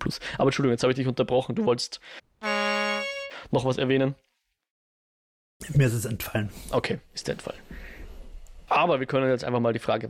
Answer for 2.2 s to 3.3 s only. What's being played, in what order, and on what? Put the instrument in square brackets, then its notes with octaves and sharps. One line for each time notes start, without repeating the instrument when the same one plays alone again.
[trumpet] G#3 [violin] C#5 C#6